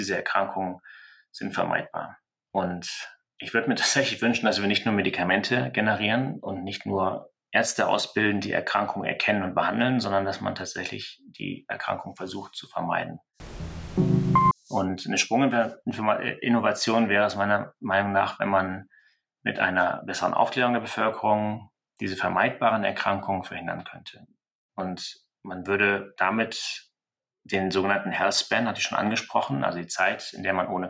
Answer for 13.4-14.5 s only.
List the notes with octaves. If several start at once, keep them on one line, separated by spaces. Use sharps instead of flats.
E2
C3 D#3 F#3
C6